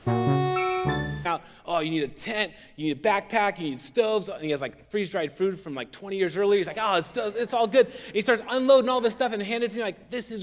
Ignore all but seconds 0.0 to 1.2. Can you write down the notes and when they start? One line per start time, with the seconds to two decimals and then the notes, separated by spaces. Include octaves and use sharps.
0.07 A#2 F#4
0.27 C#3
0.56 E6 C#7 D7
0.85 C#2 D3 A6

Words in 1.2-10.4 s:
out, oh, you need a tent, you need a backpack, you need stoves, and he has like freeze dried food from like 20 years earlier. He's like, oh, it's, it's all good. And he starts unloading all this stuff and handing it to me, like, this is